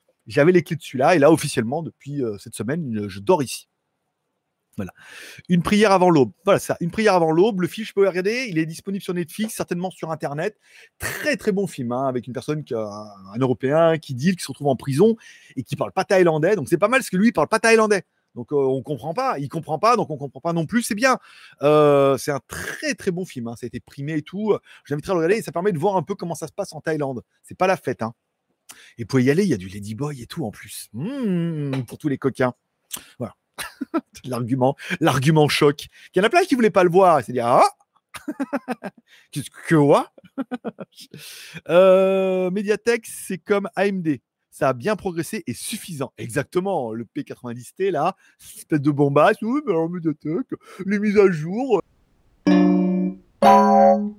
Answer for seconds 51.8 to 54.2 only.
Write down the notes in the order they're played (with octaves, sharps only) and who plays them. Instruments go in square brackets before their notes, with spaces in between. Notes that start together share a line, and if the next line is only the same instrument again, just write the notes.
[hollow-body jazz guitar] F#3 F4 [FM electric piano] D4
[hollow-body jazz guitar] G#3 G#4 B5 [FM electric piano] C#5 F5 G5